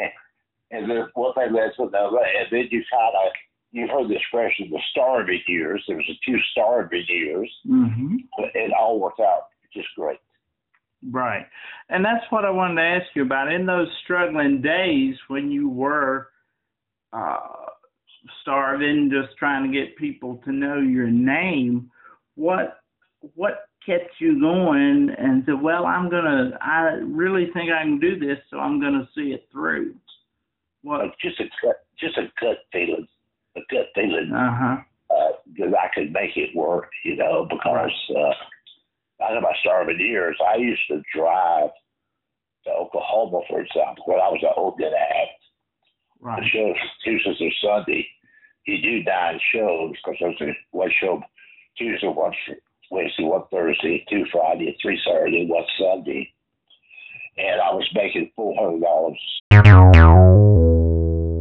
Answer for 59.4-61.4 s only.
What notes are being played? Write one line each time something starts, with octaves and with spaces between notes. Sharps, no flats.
G#2
G#2
F#2
E2
F#2
G#2
E2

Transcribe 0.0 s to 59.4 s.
And then one thing led to another, and then you kind of you heard the expression the starving years. There was a few starving years, hmm but it all worked out just great. Right. And that's what I wanted to ask you about. In those struggling days when you were uh, starving, just trying to get people to know your name, what what kept you going and said, "Well, I'm gonna. I really think I can do this, so I'm gonna see it through." What? Like just a gut, just a gut feeling, a gut feeling Uh huh. uh, that I could make it work, you know, because uh, I know my starving years. I used to drive to Oklahoma, for example, when I was an open act. The Right. shows Tuesdays or Sunday. You do nine shows because there's one show Tuesday, one Wednesday, one Thursday, two Friday, three Saturday, one Sunday, and I was making four hundred dollars